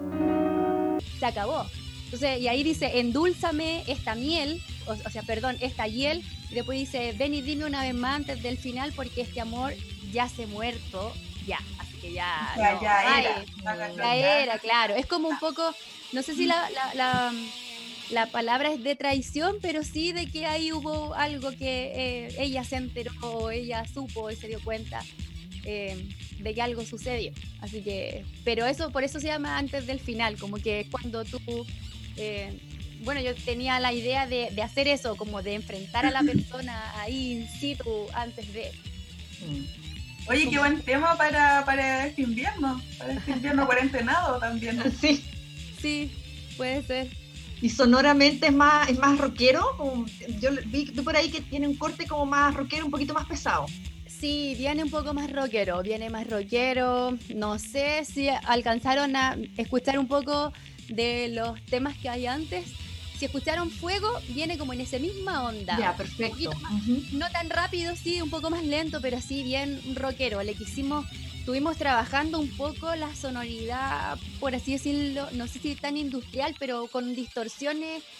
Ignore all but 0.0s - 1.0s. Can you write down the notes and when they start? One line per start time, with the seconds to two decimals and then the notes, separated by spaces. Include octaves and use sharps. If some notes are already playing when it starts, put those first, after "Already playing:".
Already playing: F#2 F#3 D4
0.12 D#4
0.21 F#4
0.28 D#4
0.46 D#4
0.57 F#4